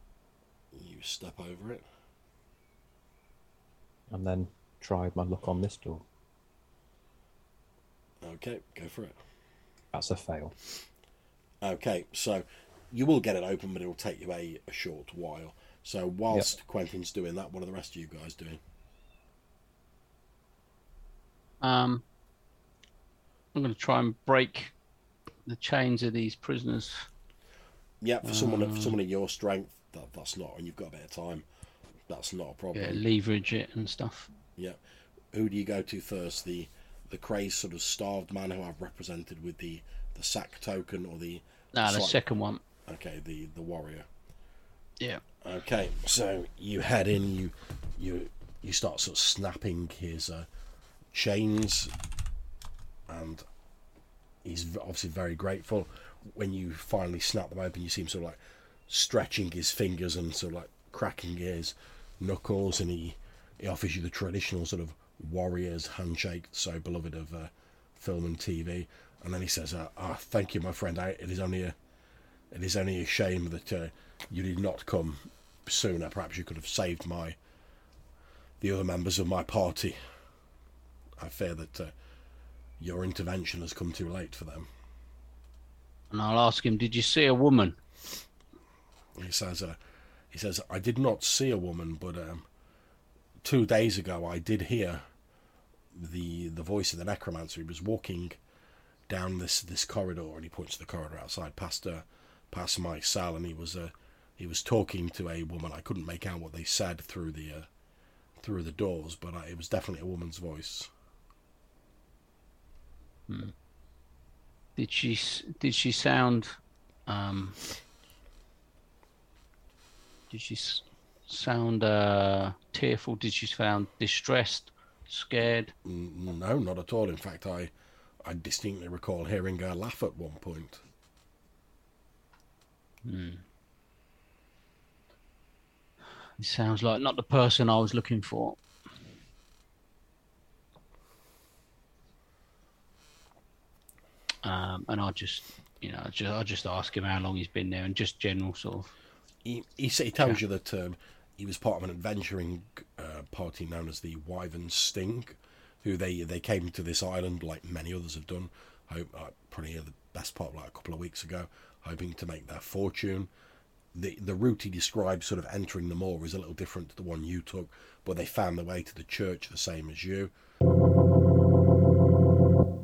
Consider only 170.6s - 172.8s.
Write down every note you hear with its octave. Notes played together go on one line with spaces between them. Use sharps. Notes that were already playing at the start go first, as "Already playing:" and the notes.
F#2 C3 E3 F3